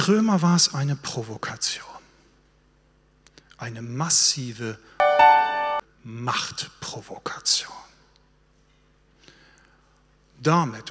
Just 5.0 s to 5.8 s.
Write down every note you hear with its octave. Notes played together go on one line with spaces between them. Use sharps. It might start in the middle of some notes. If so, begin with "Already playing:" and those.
Already playing: D5 F#5 G5
F#5 A5